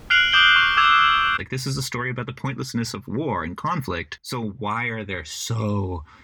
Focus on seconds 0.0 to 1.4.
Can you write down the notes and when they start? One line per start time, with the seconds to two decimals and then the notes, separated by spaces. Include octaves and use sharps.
0.10 F6 F#6 C7 D7 F7 F#7
0.32 D6 D#6 G6 D7 F#7 G7
0.56 C#6
0.77 D6 E6 G#6 E7 F7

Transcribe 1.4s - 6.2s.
Like this is a story about the pointlessness of war and conflict. So why are there so